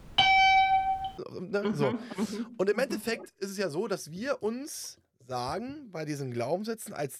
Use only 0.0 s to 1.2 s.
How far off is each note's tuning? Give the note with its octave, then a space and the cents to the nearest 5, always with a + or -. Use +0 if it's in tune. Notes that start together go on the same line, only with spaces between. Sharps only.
G5 -35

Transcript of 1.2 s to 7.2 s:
Ne? Mhm. So. Mhm. Und im Endeffekt ist es ja so, dass wir uns sagen, bei diesen Glaubenssätzen als